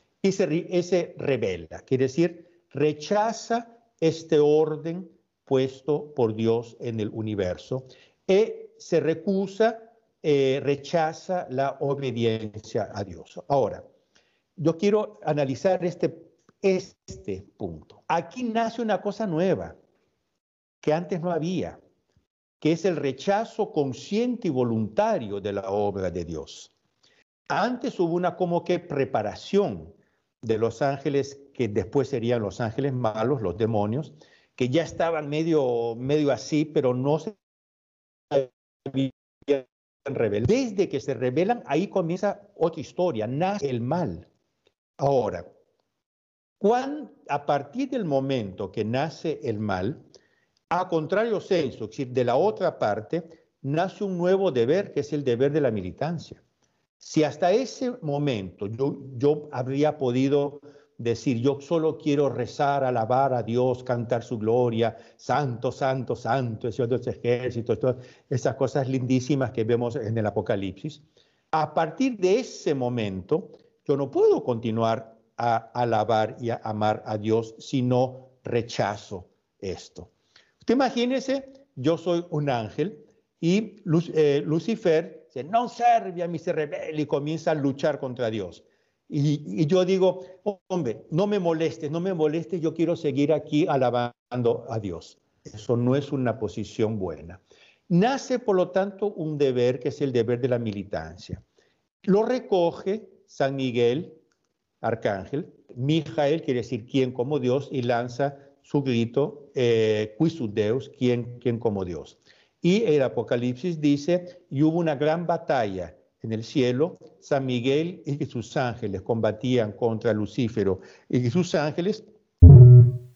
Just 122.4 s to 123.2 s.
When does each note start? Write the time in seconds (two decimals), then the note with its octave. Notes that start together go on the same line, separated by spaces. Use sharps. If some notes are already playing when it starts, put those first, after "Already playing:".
122.42 F2
122.49 C#3
122.55 B2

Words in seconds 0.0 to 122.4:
y se, se revela, quiere decir, rechaza este orden puesto por Dios en el universo y se recusa, eh, rechaza la obediencia a Dios. Ahora, yo quiero analizar este, este punto. Aquí nace una cosa nueva que antes no había, que es el rechazo consciente y voluntario de la obra de Dios. Antes hubo una como que preparación de los ángeles que después serían los ángeles malos, los demonios, que ya estaban medio, medio así, pero no se revelan. Desde que se revelan, ahí comienza otra historia, nace el mal. Ahora, cuando, a partir del momento que nace el mal, a contrario senso, es decir, de la otra parte, nace un nuevo deber, que es el deber de la militancia. Si hasta ese momento yo, yo habría podido decir, yo solo quiero rezar, alabar a Dios, cantar su gloria, santo, santo, santo, el Señor ejércitos, todas esas cosas lindísimas que vemos en el Apocalipsis. A partir de ese momento, yo no puedo continuar a alabar y a amar a Dios si no rechazo esto. Usted imagínese, yo soy un ángel y eh, Lucifer dice, no serve a mí, se revela y comienza a luchar contra Dios. Y, yo digo, hombre, no me molestes, no me molestes, yo quiero seguir aquí alabando a Dios. Eso no es una posición buena. Nace, por lo tanto, un deber que es el deber de la militancia. Lo recoge San Miguel, arcángel, Mijael quiere decir quien como Dios, y lanza su grito, eh, Deus, quien como Dios. Y el Apocalipsis dice, y hubo una gran batalla en el cielo, San Miguel y sus ángeles combatían contra Lucífero y sus ángeles